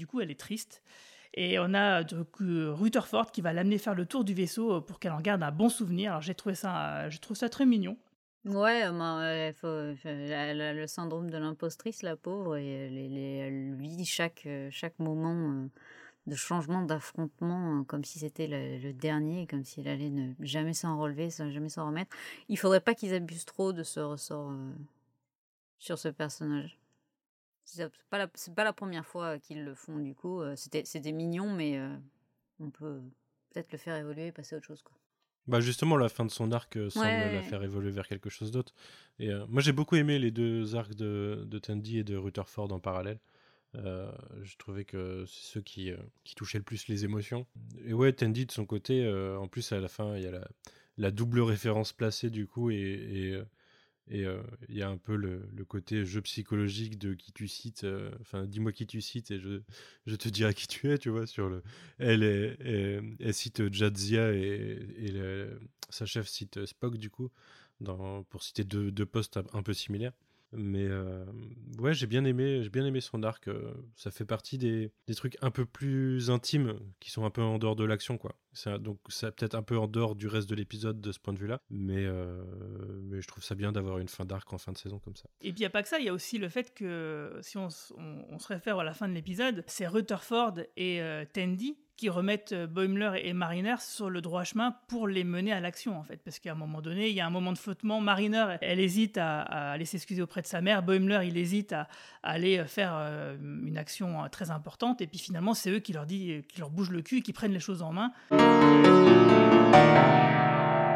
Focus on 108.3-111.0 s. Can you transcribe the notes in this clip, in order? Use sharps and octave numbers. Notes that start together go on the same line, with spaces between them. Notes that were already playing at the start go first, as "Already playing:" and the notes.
Already playing: D3 F#3 D#5
A#3
D3
F#3
A#2
A3
A#2
D#3 D5 F#5
C3